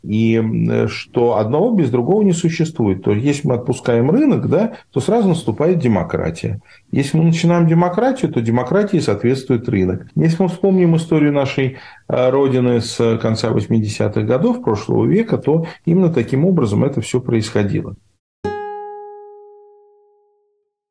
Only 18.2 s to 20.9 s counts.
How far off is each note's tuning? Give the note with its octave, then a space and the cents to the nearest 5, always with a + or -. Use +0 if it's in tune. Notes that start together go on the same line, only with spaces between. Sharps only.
G#4 -10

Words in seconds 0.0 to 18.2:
И что одного без другого не существует. То есть, если мы отпускаем рынок, да, то сразу наступает демократия. Если мы начинаем демократию, то демократии соответствует рынок. Если мы вспомним историю нашей Родины с конца 80-х годов прошлого века, то именно таким образом это все происходило.